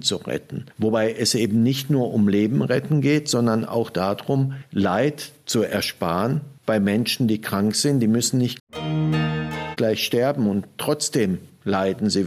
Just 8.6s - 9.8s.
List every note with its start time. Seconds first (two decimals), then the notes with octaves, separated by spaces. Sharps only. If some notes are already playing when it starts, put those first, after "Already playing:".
8.73 D#2 D#3 F4 A#4 D#5
9.12 D#4 A#4 F5 A5
9.51 C4 D#4 A4